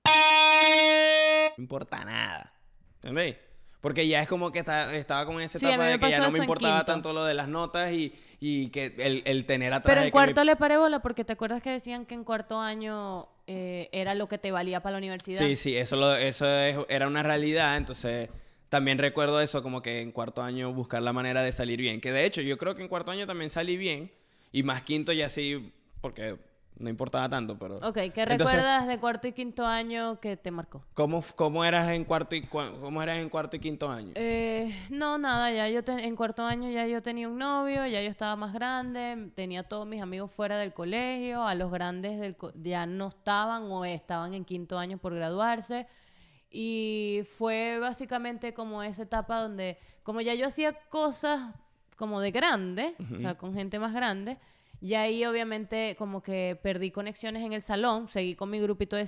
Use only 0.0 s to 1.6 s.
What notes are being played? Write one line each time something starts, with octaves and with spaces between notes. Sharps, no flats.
D#5 A#5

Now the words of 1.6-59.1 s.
importa nada. ¿Entendéis? Porque ya es como que está- estaba con esa etapa de que ya no me importaba tanto lo de las notas y, y que el, el tener atrás Pero en cuarto le paré bola porque te acuerdas que decían que en cuarto año eh, era lo que te valía para la universidad. Sí, sí, eso, lo- eso es- era una realidad, entonces también recuerdo eso, como que en cuarto año buscar la manera de salir bien, que de hecho yo creo que en cuarto año también salí bien, y más quinto ya sí, porque no importaba tanto, pero... Ok, ¿qué Entonces, recuerdas de cuarto y quinto año que te marcó? ¿cómo, cómo eras en cuarto y, cómo eras en cuarto y quinto año? Eh, no, nada, ya yo te- en cuarto año ya yo tenía un novio, ya yo estaba más grande, tenía todos mis amigos fuera del colegio, a los grandes del co- ya no estaban o estaban en quinto año por graduarse. Y fue básicamente como esa etapa donde, como ya yo hacía cosas como de grande, o sea, con gente más grande, y ahí obviamente como que perdí conexiones en el salón, seguí con mi grupito de